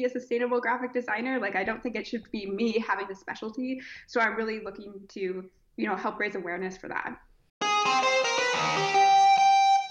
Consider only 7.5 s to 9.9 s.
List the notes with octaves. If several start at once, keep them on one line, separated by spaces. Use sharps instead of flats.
G#4
C4
C5
A#4
B4
D#2
G4
G5
G5